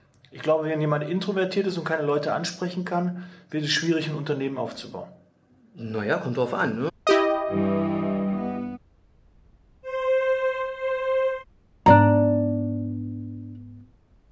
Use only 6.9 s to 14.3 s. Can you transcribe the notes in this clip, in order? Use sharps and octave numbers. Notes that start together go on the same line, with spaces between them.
E4 G4 D#5
G2 E3 G3
B3
C5
C5
G#2 B3 D4 D5 A#5